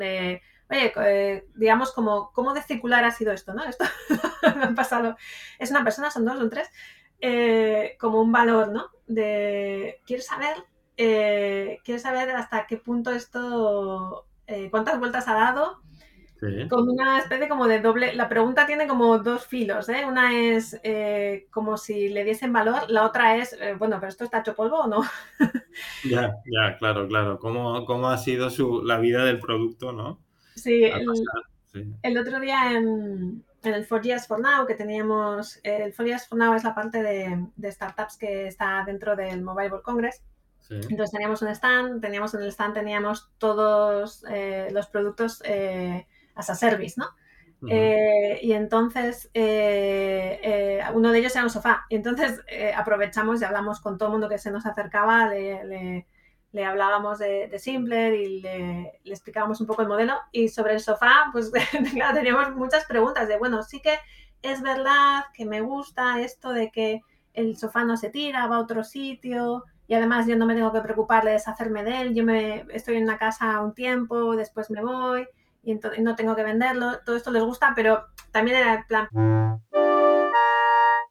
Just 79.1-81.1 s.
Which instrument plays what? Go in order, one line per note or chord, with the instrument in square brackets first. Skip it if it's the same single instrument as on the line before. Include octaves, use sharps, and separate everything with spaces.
[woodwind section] A2
D4 F4 G4 D5
A#4 D5 G#5 A#5